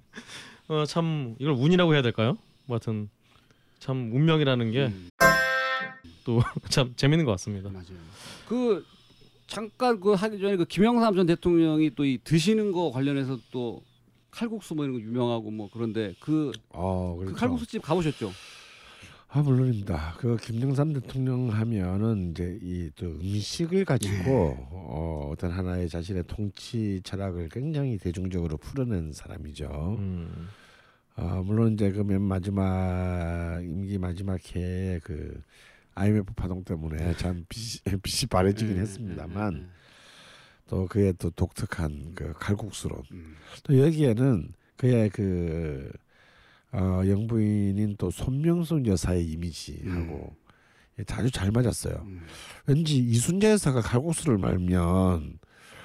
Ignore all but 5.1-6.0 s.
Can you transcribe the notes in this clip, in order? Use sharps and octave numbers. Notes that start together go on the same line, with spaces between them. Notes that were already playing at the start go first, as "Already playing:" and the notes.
C4 C5 E5 C6